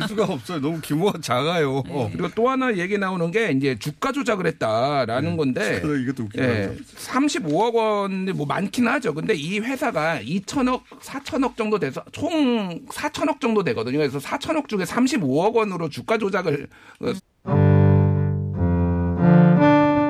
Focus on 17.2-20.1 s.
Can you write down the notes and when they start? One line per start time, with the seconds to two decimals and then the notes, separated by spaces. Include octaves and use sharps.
17.47 G2 D3
18.55 F2
19.19 D3 F3
19.59 D4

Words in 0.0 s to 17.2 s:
수가 없어요. 너무 규모가 작아요. 그리고 또 하나 얘기 나오는 게 이제 주가 조작을 했다라는 건데 그래, 이것도 웃기다. 예, 35억 원이 뭐 많긴 하죠. 근데 이 회사가 2천억, 4천억 정도 돼서 총 4천억 정도 되거든요. 그래서 4천억 중에 35억 원으로 주가 조작을 어,